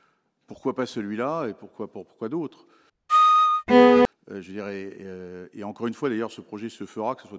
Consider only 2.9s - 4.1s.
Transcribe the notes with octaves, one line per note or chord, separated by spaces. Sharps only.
D#6
B3 G#4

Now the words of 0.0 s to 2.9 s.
Pourquoi pas celui-là et pourquoi, d'autres?